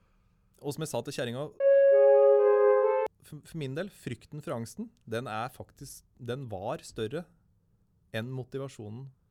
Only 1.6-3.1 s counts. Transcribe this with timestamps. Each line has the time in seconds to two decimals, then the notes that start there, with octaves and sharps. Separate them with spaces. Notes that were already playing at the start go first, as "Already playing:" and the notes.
Already playing: C#5
1.91 G#4
2.35 C5
2.81 A4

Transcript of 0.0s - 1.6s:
Og som jeg sa til kjerringa,